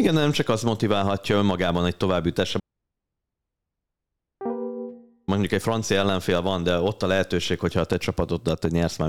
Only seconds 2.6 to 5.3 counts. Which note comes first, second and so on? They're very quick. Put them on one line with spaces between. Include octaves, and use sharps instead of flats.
G4 A#3 B4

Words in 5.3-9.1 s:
Mondjuk egy francia ellenfél van, de ott a lehetőség, hogyha a te csapatodat nyersz már,